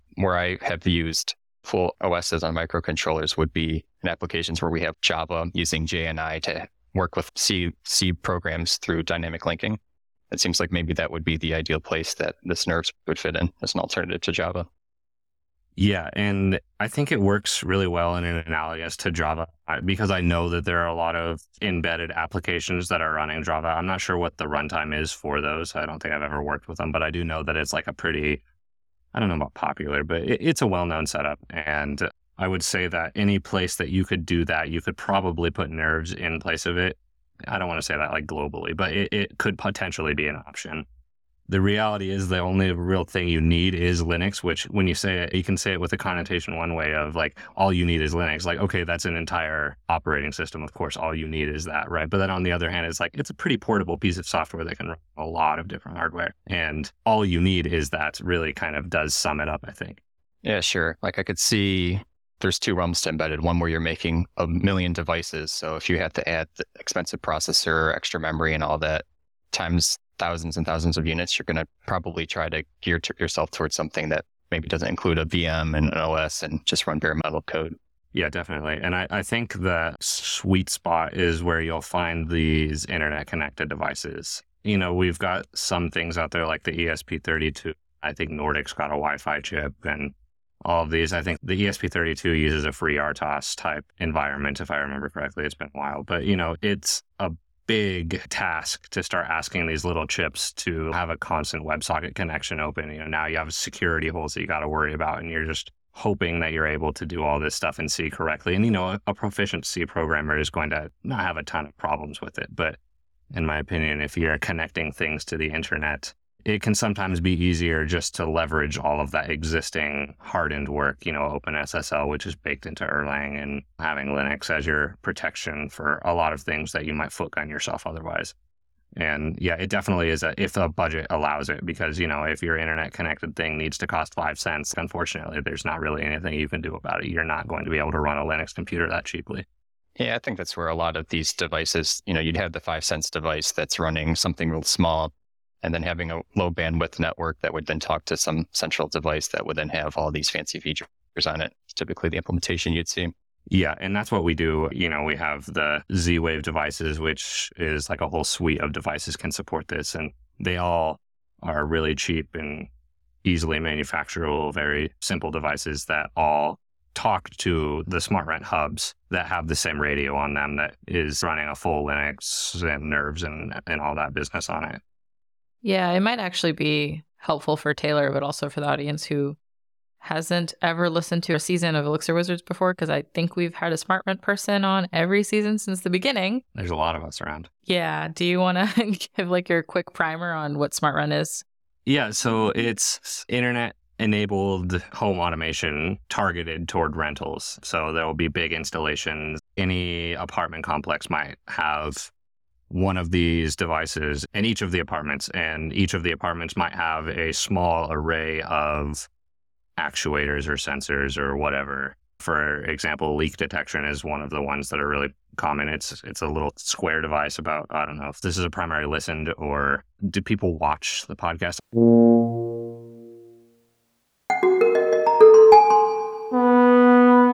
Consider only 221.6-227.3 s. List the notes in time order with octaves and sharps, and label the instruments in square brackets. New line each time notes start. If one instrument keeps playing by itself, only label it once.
[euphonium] A#2
[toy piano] F#5
F#4
A#4
D#5
D#5
A#5
A4
C6
G#5
C6
[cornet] B3